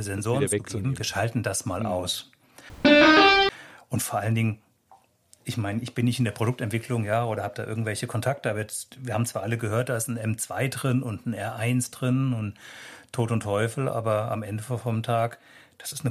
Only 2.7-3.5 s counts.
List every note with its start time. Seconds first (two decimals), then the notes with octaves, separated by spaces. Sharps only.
2.85 D4
3.01 D#4
3.17 G4